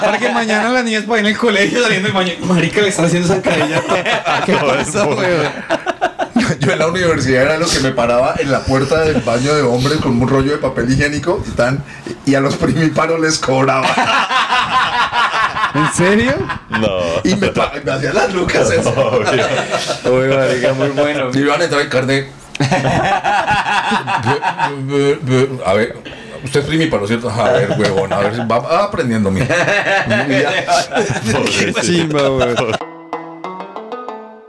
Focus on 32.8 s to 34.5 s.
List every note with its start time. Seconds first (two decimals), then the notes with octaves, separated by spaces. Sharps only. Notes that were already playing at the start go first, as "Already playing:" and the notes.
32.81 E3
33.13 E3
33.44 F#3
33.60 G3
33.76 A3
33.92 B3
34.08 A3